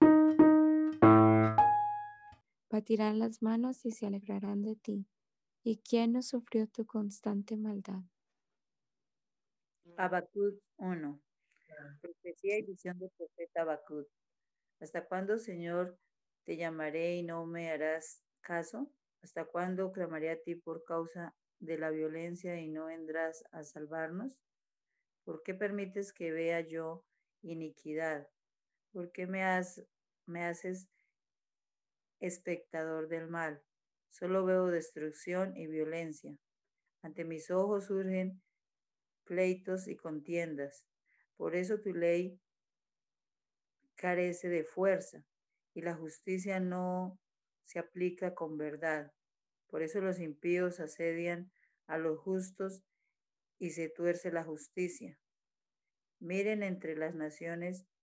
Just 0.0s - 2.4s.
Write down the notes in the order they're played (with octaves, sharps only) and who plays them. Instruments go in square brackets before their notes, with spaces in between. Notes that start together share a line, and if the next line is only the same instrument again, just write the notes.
[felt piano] D#4
D#4
A2
G#5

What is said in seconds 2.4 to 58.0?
batirán las manos y se alegrarán de ti. ¿Y quién no sufrió tu constante maldad? Abacud 1. Profecía y visión del profeta Abacud. ¿Hasta cuándo, Señor, te llamaré y no me harás caso? ¿Hasta cuándo clamaré a ti por causa de la violencia y no vendrás a salvarnos? ¿Por qué permites que vea yo iniquidad? ¿Por qué me, me haces espectador del mal? Solo veo destrucción y violencia. Ante mis ojos surgen pleitos y contiendas. Por eso tu ley carece de fuerza y la justicia no se aplica con verdad. Por eso los impíos asedian a los justos y se tuerce la justicia. Miren entre las naciones